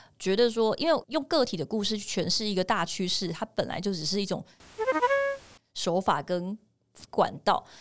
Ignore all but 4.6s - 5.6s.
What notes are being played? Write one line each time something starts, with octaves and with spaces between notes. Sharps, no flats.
A4
C5
D#4
B4
C#5